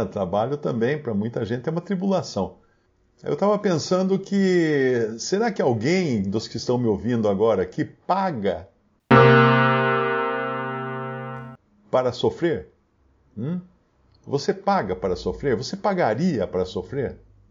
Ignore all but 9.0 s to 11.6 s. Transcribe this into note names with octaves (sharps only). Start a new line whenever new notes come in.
C3 A#3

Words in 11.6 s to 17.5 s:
para sofrer? Hum? Você paga para sofrer? Você pagaria para sofrer?